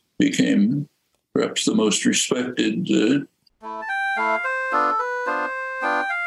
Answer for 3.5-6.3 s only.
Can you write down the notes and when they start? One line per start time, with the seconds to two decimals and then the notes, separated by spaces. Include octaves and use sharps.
3.62 A3 E4
3.81 A5
3.89 G5
4.16 A3 E4 F5
4.44 C5
4.72 B3 D4 F4 A4
4.99 B4
5.26 B3 D4 F4 C5
5.82 B3 D4 F4 G5
6.10 F5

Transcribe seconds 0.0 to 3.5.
became perhaps the most respected uh,